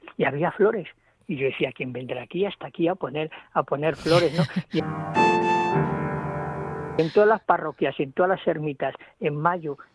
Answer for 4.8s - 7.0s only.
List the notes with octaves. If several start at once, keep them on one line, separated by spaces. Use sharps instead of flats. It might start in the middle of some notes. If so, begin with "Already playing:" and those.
Already playing: A1 G2 D#3
C2 A#2 F3 A3 A5
A5
F1 D#2 D3 G3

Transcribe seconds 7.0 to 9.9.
en todas las parroquias en todas las ermitas en mayo